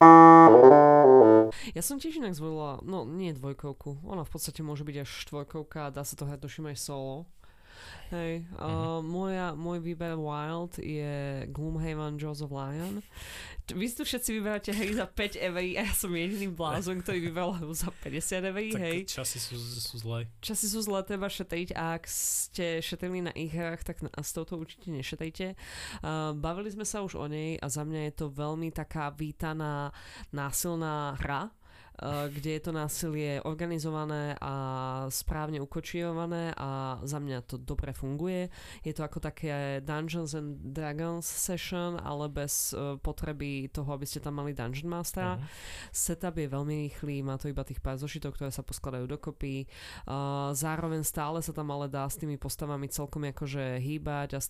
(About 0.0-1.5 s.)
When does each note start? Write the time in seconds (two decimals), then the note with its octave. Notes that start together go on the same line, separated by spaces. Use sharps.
0.01 E3
0.48 A2
0.55 B2
0.63 C3
0.70 D3
1.04 C3
1.21 A2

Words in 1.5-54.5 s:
Ja som tiež inak zvolila, no nie dvojkovku, ona v podstate môže byť až štvorkovka dá sa to hrať tuším aj solo. Hej, uh, moja, môj výber Wild je Gloomhaven of Lion. Vy tu všetci vyberáte hry za 5 eur a ja som jediný blázon, ktorý vyberal za 50 eur, hej. časy sú, sú zlé. Časy sú zlé, treba šetriť a ak ste šetrili na ich hrách, tak na, s touto určite nešetrite. Uh, bavili sme sa už o nej a za mňa je to veľmi taká vítaná násilná hra, kde je to násilie organizované a správne ukočírované a za mňa to dobre funguje. Je to ako také Dungeons and Dragons session, ale bez eh, potreby toho, aby ste tam mali Dungeon Mastera. Uh-huh. Setup je veľmi rýchly, má to iba tých pár zošitov, ktoré sa poskladajú dokopy. Eh, zároveň stále sa tam ale dá s tými postavami celkom akože hýbať a s